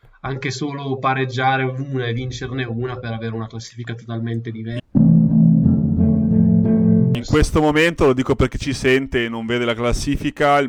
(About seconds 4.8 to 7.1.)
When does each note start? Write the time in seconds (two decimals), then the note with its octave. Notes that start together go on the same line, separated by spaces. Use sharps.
4.95 C3 E3 A3 C4
5.28 C3 E3 A3 C4
5.62 F2 D3 F#3 A3
5.96 F2 D3 F#3 A3
6.30 A2 F3 A3
6.64 A2 F3 A3
6.99 C3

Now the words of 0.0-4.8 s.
anche solo pareggiare una e vincerne una per avere una classifica totalmente diversa.